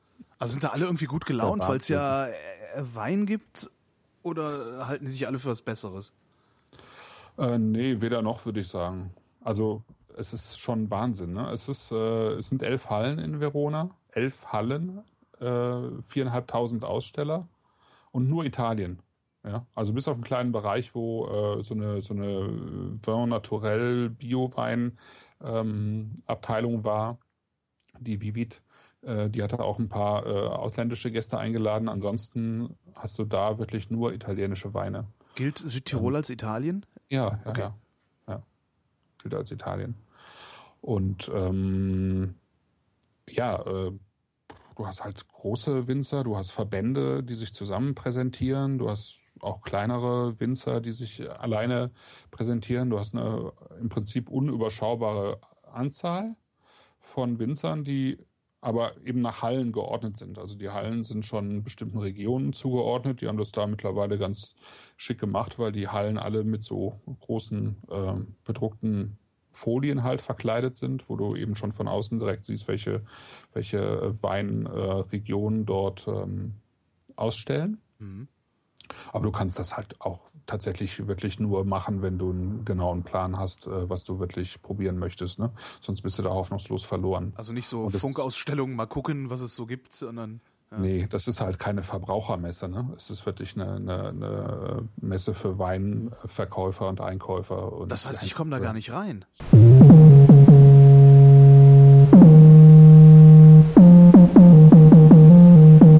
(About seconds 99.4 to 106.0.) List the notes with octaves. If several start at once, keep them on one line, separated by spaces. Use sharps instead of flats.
G#2
A#2
C3
C#3
D#3
C#3
C#3
C#3
F3
D#3
F3
F3
F3
D#3
D#3
D#3
D#3
F3
D#3
D#3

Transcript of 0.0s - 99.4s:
Also sind da alle irgendwie gut gelaunt, weil es ja äh, Wein gibt? Oder halten die sich alle für was Besseres? Äh, nee, weder noch, würde ich sagen. Also es ist schon Wahnsinn. Ne? Es, ist, äh, es sind elf Hallen in Verona, elf Hallen, äh, viereinhalbtausend Aussteller und nur Italien. Ja? Also bis auf einen kleinen Bereich, wo äh, so eine, so eine Vin Naturel Bio-Wein ähm, Abteilung war, die Vivid. Äh, die hatte auch ein paar äh, ausländische Gäste eingeladen. Ansonsten hast du da wirklich nur italienische Weine. Gilt Südtirol als Italien? Ja, ja, Okay. ja, ja. Gilt als Italien. Und ähm, ja, äh, du hast halt große Winzer, du hast Verbände, die sich zusammen präsentieren, du hast auch kleinere Winzer, die sich alleine präsentieren. Du hast eine im Prinzip unüberschaubare Anzahl von Winzern, die aber eben nach Hallen geordnet sind. Also die Hallen sind schon bestimmten Regionen zugeordnet. Die haben das da mittlerweile ganz schick gemacht, weil die Hallen alle mit so großen ähm, bedruckten Folien halt verkleidet sind, wo du eben schon von außen direkt siehst, welche, welche äh, Weinregionen äh, dort ähm, ausstellen. Mhm. Aber du kannst das halt auch tatsächlich wirklich nur machen, wenn du einen genauen Plan hast, äh, was du wirklich probieren möchtest. Ne? Sonst bist du da hoffnungslos verloren. Also nicht so Funkausstellungen, mal gucken, was es so gibt, sondern Nee, das ist halt keine Verbrauchermesse. Ne? Es ist wirklich eine, eine, eine Messe für Weinverkäufer und Einkäufer. Und Das heißt, ich komme da gar nicht rein.